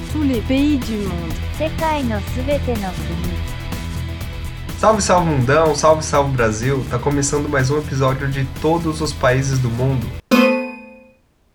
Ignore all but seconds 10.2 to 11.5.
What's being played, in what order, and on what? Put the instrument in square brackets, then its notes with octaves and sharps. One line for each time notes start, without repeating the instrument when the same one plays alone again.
[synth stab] A3 B3 C5 D#7